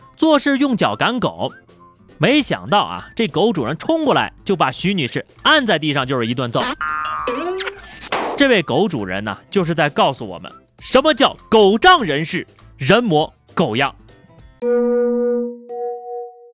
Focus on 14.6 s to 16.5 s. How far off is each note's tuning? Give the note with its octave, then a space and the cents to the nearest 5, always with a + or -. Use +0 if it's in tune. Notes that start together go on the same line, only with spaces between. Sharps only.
A#3 +15 B4 -35
A#4 +40 F#5 -10